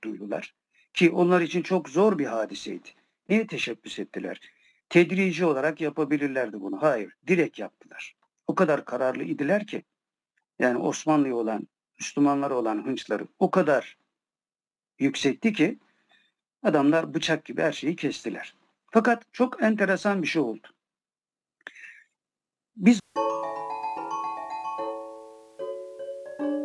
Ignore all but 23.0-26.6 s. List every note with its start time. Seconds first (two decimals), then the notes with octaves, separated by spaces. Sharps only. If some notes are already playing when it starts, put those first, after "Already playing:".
23.16 E4 A4 C#5 A5 C#6
23.30 B5 D6
23.43 E5 G#5
23.56 G#5 B5
23.70 F#5 A5
23.83 F#5 A5
23.96 E4 G#4 B4 G#5 B5
24.11 A5 C#6
24.24 F#5 A5
24.37 E5 G#5
24.50 F#5 A5
24.64 A5 C#6
24.78 E4 A4 C#5 F#5 A5
25.59 F#4 A4 C#5
25.99 C#5
26.26 D5
26.39 D4 G#4 C#5 D5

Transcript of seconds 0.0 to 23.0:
duydular? Ki onlar için çok zor bir hadiseydi. Niye teşebbüs ettiler? Tedrici olarak yapabilirlerdi bunu. Hayır, direkt yaptılar o kadar kararlı idiler ki yani Osmanlı'ya olan, Müslümanlara olan hınçları o kadar yükseltti ki adamlar bıçak gibi her şeyi kestiler. Fakat çok enteresan bir şey oldu. Biz